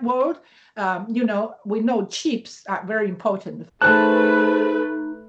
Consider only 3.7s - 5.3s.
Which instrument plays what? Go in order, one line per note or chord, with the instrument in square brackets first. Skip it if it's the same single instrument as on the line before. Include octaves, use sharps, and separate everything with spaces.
[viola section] A3 B4 [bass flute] D#4 [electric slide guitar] G#4 C5 A5 [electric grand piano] F#6